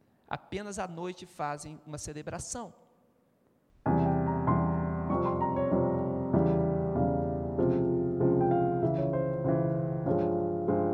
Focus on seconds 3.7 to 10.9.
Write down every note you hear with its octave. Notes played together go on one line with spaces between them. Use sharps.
E2 C3 E3 G3 G#5
G5
A#5
E2 C3 E3 G3 C6
F2 C3 G3 C#6
C6
A#5
C#5
F2 C3 G3 C#5
E2 C#3 E3 G3
E2 C#3 E3 G3 F5
C#2 C3 F3 G#3
C#2 C3 F3 G#3
G5
F5
C#2 C#3 E3 E5
C#5
C5
C#2 C#3 E3 C5
G2 F3 G#3 C#5
G2 F3 G#3 C5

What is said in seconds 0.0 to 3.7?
Apenas à noite fazem uma celebração.